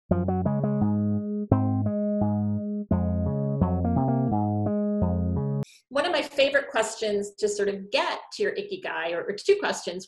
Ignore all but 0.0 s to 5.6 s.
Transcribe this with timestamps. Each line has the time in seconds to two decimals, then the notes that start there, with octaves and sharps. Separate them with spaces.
0.11 F#2 F3
0.28 F#3
0.45 C#3 G#3
0.63 G#3
0.81 G#2
1.51 G#2 C4
1.86 G#3
2.21 G#2
2.91 F2 G#3
3.26 C#3
3.61 F2 F#3
3.85 A#3
3.96 C3
4.08 A#3
4.31 G#2
4.66 G#3
5.01 F2
5.36 C#3